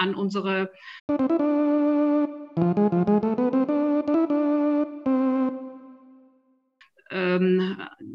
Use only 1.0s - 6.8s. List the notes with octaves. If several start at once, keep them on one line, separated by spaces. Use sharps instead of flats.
D4
C4
E4
D4
E3
F3
G#3
F3
G#3
A3
B3
C4
D4
D4
E4
D4
C4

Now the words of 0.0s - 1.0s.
an unsere